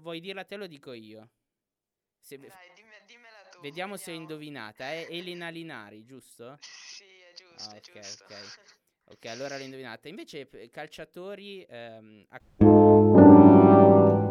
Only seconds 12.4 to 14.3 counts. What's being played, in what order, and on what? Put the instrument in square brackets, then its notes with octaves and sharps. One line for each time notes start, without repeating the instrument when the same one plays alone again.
[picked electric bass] G#2 [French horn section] D#4 F4 A4
[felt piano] F#2 D4 [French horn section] E3 F#3 G3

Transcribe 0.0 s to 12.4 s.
vuoi dirla te lo dico io? Se, Dai, dimmi, dimmela tu. Vediamo, vediamo. se è indovinata. È Elena Linari, giusto? Sì, è giusto. Ah, ok, è giusto. ok. Ok, allora l'ho indovinata. Invece, calciatori, ehm, a